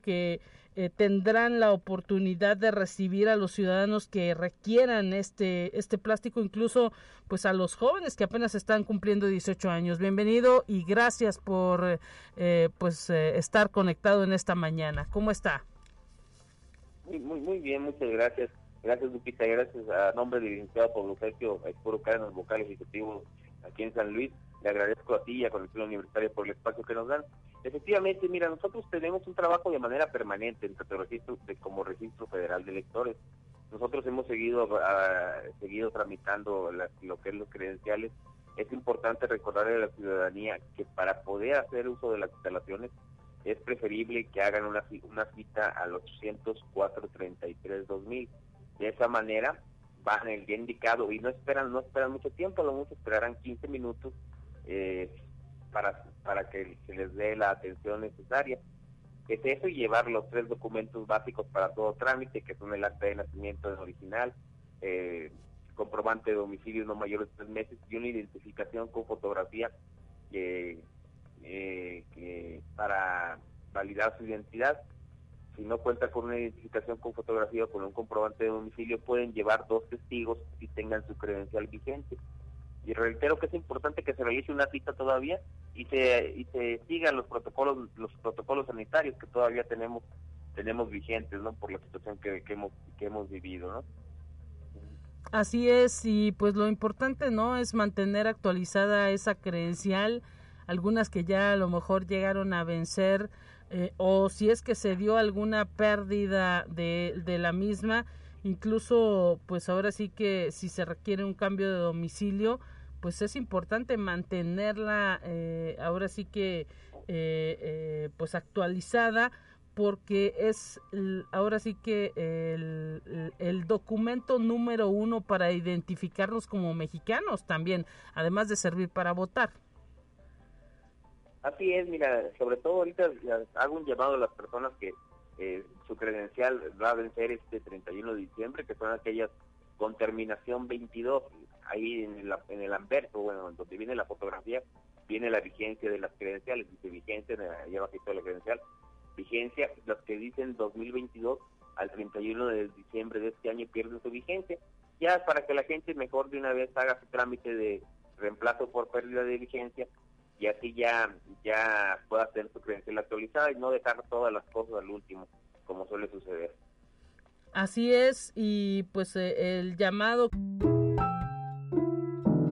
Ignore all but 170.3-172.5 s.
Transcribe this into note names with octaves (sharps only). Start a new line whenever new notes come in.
G3
F2 B2 E4 G#4
F3 G5 E6
C#3
E4 F4
B1 D3 E3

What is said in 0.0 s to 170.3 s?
que eh, tendrán la oportunidad de recibir a los ciudadanos que requieran este, este plástico, incluso pues a los jóvenes que apenas están cumpliendo 18 años. Bienvenido y gracias por eh, pues eh, estar conectado en esta mañana. ¿Cómo está? Muy, muy, muy bien, muchas gracias. Gracias, Lupita, gracias a nombre del licenciado Pablo Sergio Espuro el vocal ejecutivo aquí en San Luis. Le agradezco a ti y a Conexión Universitaria por el espacio que nos dan Efectivamente, mira, nosotros tenemos un trabajo de manera permanente en el registro de, como registro federal de electores. Nosotros hemos seguido ah, seguido tramitando lo que es los credenciales. Es importante recordarle a la ciudadanía que para poder hacer uso de las instalaciones es preferible que hagan una, cita al 804-33-2000. De esa manera van el día indicado y no esperan no esperan mucho tiempo, lo mucho esperarán 15 minutos eh, para, para que se les dé la atención necesaria. Es eso y llevar los tres documentos básicos para todo trámite, que son el acta de nacimiento en original, eh, comprobante de domicilio no mayor de tres meses y una identificación con fotografía eh, que para validar su identidad. Si no cuenta con una identificación con fotografía o con un comprobante de domicilio, pueden llevar dos testigos si tengan su credencial vigente. Y reitero que es importante que se realice una cita todavía y se y se sigan los protocolos los protocolos sanitarios que todavía tenemos tenemos vigentes, ¿no? Por la situación que, que hemos que hemos vivido, ¿no? Así es y pues lo importante, ¿no? Es mantener actualizada esa credencial, algunas que ya a lo mejor llegaron a vencer eh, o si es que se dio alguna pérdida de, de la misma, incluso pues ahora sí que si se requiere un cambio de domicilio, pues es importante mantenerla eh, ahora sí que eh, eh, pues actualizada porque es ahora sí que el, el, documento número uno para identificarnos como mexicanos también, además de servir para votar. Así es, mira, sobre todo ahorita hago un llamado a las personas que su credencial va a vencer este 31 de diciembre, que son aquellas con terminación 22 ahí en el, en el anverso, bueno, donde viene la fotografía, viene la vigencia de las credenciales, dice vigencia, ahí abajito de la credencial, vigencia, los que dicen 2022 al 31 de diciembre de este año pierden su vigencia, ya para que la gente mejor de una vez haga su trámite de reemplazo por pérdida de vigencia y así ya ya pueda hacer su credencial actualizada y no dejar todas las cosas al último, como suele suceder. Así es, y pues eh, el llamado